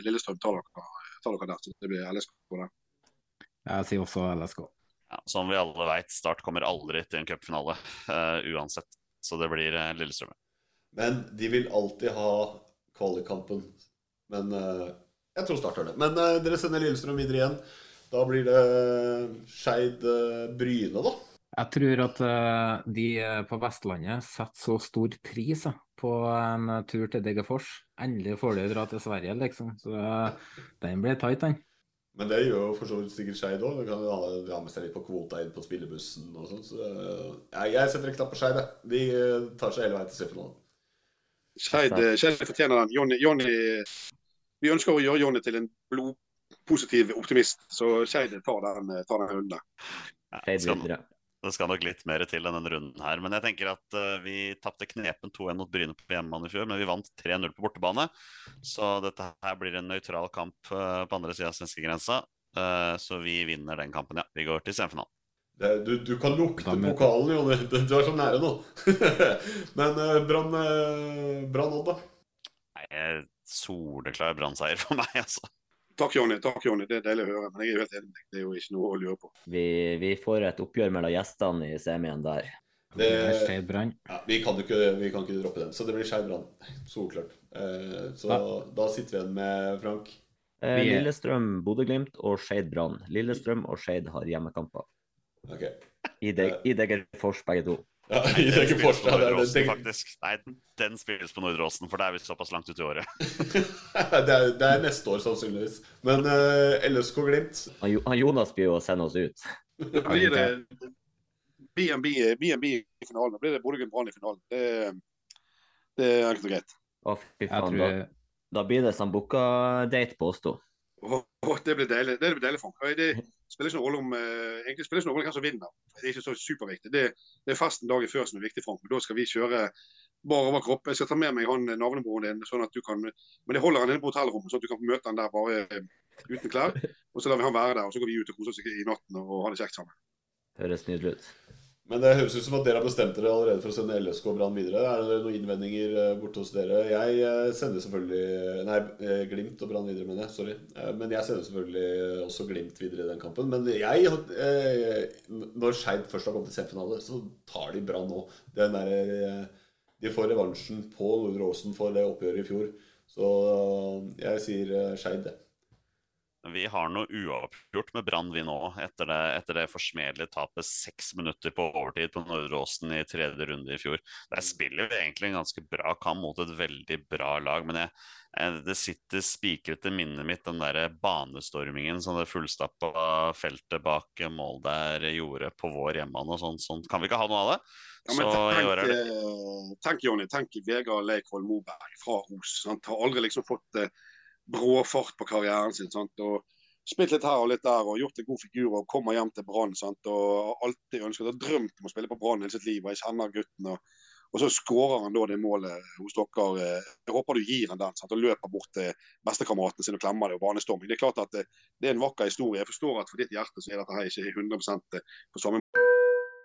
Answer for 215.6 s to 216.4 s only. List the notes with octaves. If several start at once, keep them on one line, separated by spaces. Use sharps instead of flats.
B4 G6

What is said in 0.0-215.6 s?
Lillestrøm tar dere, tar dere der, så det blir LSK der. Jeg sier også LSK. Ja, som vi alle vet, Start kommer aldri til en cupfinale uh, uansett. Så det blir uh, Lillestrøm. Men de vil alltid ha kvalikkampen. Men uh, jeg tror Start gjør det. Men uh, dere sender Lillestrøm videre igjen. Da blir det Skeid Bryne, da. Jeg tror at de på Vestlandet setter så stor pris eh, på en tur til Degerfors. Endelig får de dra til Sverige, liksom. Så den blir tight, den. Men det gjør jo for så vidt sikkert Skeid òg. Kan ha, ha med seg litt på kvota inn på spillebussen og sånn. Så eh, jeg, jeg setter en knapp på Skeid, jeg. De eh, tar seg hele veien til semifinalen. Skeid eh, Skeid fortjener den. Jonny, Jonny, vi ønsker å gjøre Jonny til en blodpositiv optimist, så Skeid tar den, tar den runden. Skal, det skal nok litt mer til enn denne runden her. Men jeg tenker at uh, vi tapte knepen 2-1 mot Bryne på hjemmebane i fjor, men vi vant 3-0 på bortebane. Så dette her blir en nøytral kamp uh, på andre sida av svenskegrensa. Uh, så vi vinner den kampen, ja. Vi går til semifinalen. Det, du, du kan lukte pokalen, Jonny. Du du er så nære nå. Men uh, Brann Odd, da? Nei, soleklar brannseier for meg, altså. Takk, Jonny. takk, Jonny. Det er deilig å høre. Men jeg er jo helt enig med deg. Det er jo ikke noe å lure på. Vi, vi får et oppgjør mellom gjestene i semien der. Det, det Brann. ja, vi, kan ikke, vi kan ikke droppe den. Så det blir Skeiv Brann. Solklart. Eh, så da, da sitter vi igjen med Frank. Eh, Lillestrøm, Bodø-Glimt og Skeid Brann. Lillestrøm og Skeid har hjemmekamper. Ok. I, Deg- i Degerfors, begge to. Ja, Nei, i den spilles på ja, det er- Nordre faktisk. Nei, den spilles på Nordre Åsen, for da er vi såpass langt ute i året. det, er, det er neste år, sannsynligvis. Men uh, LSK Glimt Han, Jonas blir jo å sende oss ut. Da blir det BNB, BNB i finalen. Da blir det Bodø-Glimt Brann i finalen. Det, det er ikke så greit. Å, fy faen. Da, da blir det Sambuca-date på oss to. Oh, oh, det blir deilig. Det blir deilig, for Det spiller ikke noen rolle om eh, egentlig spiller ikke noen rolle hvem som vinner. Det er ikke så superviktig. Det, det er festen dagen før som er viktig, Frank. Men da skal vi kjøre bar overkropp. Jeg skal ta med meg han eh, navnebroren din, sånn at du kan Men det holder han inne på hotellrommet, sånn at du kan møte han der bare eh, uten klær. Og så lar vi han være der, og så går vi ut og koser oss i natten og har det kjekt sammen. Høres nydelig ut. Men det høres ut som at dere har bestemt dere allerede for å sende LSK og Brann videre. Er det noen innvendinger eh, borte hos dere? Jeg eh, sender selvfølgelig Nei, eh, Glimt og Brann videre, mener jeg. Sorry. Men jeg sender selvfølgelig også Glimt videre i den kampen. Men jeg Når Skeid først har kommet til semifinale, så tar de Brann nå. Der, De får revansjen på Nordre Åsen for det oppgjøret i fjor. Så jeg sier Skeid, det. Vi har noe uavgjort med Brann, vi nå, etter det, etter det forsmedelige tapet seks minutter på overtid på Nordre Åsen i tredje runde i fjor. Der spiller vi egentlig en ganske bra kamp mot et veldig bra lag, men jeg, det sitter spikret i minnet mitt, den der banestormingen som det fullstappa feltet bak mål der gjorde på vår hjemmebane. og sånn, sånn. Kan vi ikke ha noe av det? Ja, men tenk, tenk, eh, tenk, Jonny, tenk Vegard Leikvoll Moberg fra Os. Han Har aldri liksom fått eh, brå fart på karrieren sin. Sant? Og Spilt litt her og litt der og gjort en god figur og kommer hjem til Brann. Og alltid ønsket og drømt om å spille på Brann hele sitt liv. og Jeg kjenner gutten. og og så skårer han da det målet hos dere. eh, Jeg håper du gir han den sant? og løper bort til bestekameraten sin og klemmer det. og banestorming. Det er klart at det, det er en vakker historie. Jeg forstår at for ditt hjerte så er dette her ikke 100% på samme